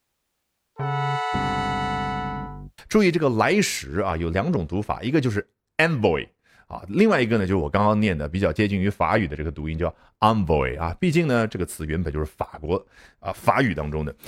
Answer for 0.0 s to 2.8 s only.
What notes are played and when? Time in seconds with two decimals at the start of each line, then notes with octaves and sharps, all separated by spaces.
0.79 C#3 A4 F#5 B5
1.34 G1 C#2 G2 C3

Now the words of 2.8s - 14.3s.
注意这个来使啊，有两种读法，一个就是 envoy。啊，另外一个呢，就是我刚刚念的比较接近于法语的这个读音，叫 envoy 啊。毕竟呢，这个词原本就是法国啊法语当中的。